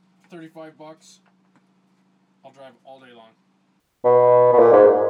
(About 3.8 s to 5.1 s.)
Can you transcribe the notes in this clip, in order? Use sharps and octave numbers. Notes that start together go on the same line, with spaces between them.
B2
B2
A#2
G#2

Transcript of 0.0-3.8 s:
35 bucks. I'll drive all day long